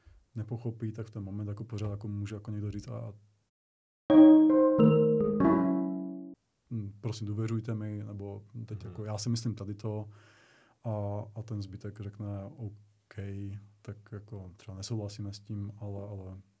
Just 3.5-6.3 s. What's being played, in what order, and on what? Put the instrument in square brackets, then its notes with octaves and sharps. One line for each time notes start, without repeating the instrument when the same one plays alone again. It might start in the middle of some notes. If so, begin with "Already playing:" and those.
[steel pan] D#4 [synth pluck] C#5
[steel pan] C5
[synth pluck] D#3 A3 A#4
G#3
[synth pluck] F#3 [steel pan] C#4 E4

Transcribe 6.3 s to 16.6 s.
mm, prosím důvěřujte mi, nebo teď Mhm. jako já si myslím tady to a, a ten zbytek řekne OK, tak jako třeba nesouhlasíme s tím, ale, ale